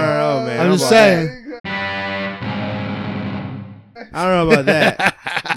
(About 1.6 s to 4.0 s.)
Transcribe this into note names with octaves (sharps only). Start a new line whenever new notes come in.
G3 B4
C2 G#2